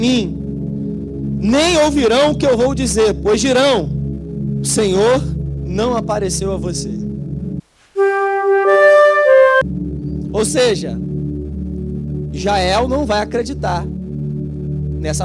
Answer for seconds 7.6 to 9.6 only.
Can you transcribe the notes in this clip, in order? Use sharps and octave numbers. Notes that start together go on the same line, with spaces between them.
G4
G4
D5
C5